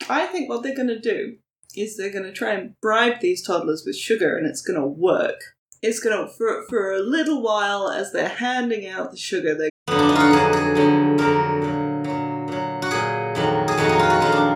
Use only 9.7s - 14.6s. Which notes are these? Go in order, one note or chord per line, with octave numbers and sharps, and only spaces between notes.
F2 D3 F#3 B3
D4
D#4
F4 F#4
F2 D3 F#3 G#4
G#4
F2 D3 F#3
F2 D3 F#3 A#4
A#2 F#3
F#3
A#2
A#2 F#3
F#4
A#2 F#3 G#4
F2 D#3 F#3
G#4
F2 D#3 F#3 F#4
D#4
F4
F#4
F2 D#3 F#3 F4
D4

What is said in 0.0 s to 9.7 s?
I think what they're going to do is they're going to try and bribe these toddlers with sugar, and it's going to work. It's going to for for a little while as they're handing out the sugar, they're